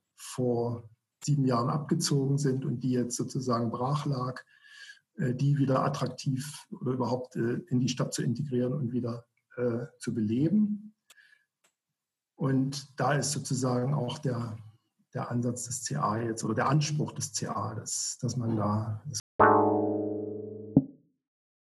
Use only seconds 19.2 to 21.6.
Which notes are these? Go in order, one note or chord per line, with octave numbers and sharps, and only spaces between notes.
G#2 G#3 A3 D4 D#4 F#4